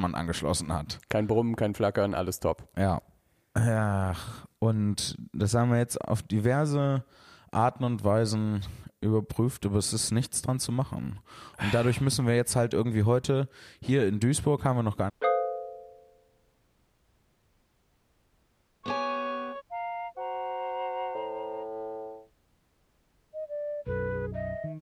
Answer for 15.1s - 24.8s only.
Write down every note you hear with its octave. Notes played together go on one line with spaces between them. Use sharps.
A4 B4 C5 F5 D#6
B3 G4 C#5 G#5
F5 A#5
F#4 C5 A#5
A2
D#5
D5
B1 F#2 A4 B4
G#4
D#5 E5
D#3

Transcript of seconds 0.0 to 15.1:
man angeschlossen hat. Kein Brummen, kein Flackern, alles top. Ja. Ja, und das haben wir jetzt auf diverse Arten und Weisen überprüft, aber es ist nichts dran zu machen. Und dadurch müssen wir jetzt halt irgendwie heute hier in Duisburg, haben wir noch gar